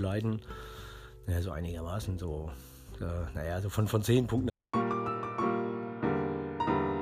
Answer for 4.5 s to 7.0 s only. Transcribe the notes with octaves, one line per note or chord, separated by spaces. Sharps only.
A#2 G3 A#3 C#6
D6
E6
D6
A#2 G3 A#3 C#6
E2 D3 G3 A#3
A#5
E2 D3 G3 A#3 B5